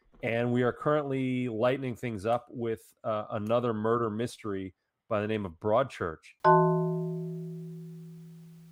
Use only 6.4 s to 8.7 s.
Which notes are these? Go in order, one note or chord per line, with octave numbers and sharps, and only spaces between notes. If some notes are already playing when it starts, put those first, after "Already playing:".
E3 F#4 D#5 A5 C6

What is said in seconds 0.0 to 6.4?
and we are currently lightening things up with uh, another murder mystery by the name of Broadchurch.